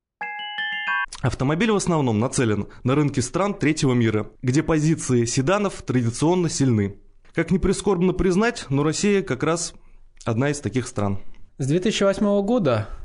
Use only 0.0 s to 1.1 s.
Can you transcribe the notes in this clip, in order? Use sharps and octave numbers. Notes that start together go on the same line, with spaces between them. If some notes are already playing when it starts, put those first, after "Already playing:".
G#5 G#6 C7 E7
F#7
A6 G7
G#5 C7 F7
B5 C#6 G6 G#6 D#7 E7